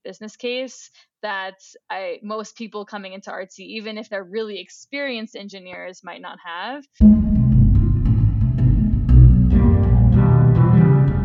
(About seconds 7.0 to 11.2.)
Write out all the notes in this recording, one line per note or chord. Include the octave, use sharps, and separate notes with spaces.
G#3
F#3
C3
G1
F4
A1
A1
C3
G1
G#3
F#3
B1
G#1 F2 G3 A#3
A#1
D#2 B2 G3
B2 E3 F3
C#3 G3
F1